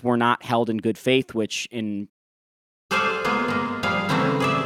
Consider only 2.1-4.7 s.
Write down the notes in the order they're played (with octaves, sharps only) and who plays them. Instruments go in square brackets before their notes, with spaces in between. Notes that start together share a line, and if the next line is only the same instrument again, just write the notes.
[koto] G#4 A4 C5 D5 F5 G#5
G#3 A#3 B3 F4 G#4
G#3 A#3
F3 G3 G#4 F5
C#3 E3 F#3 A3 C4 E4
G#4 D5 E5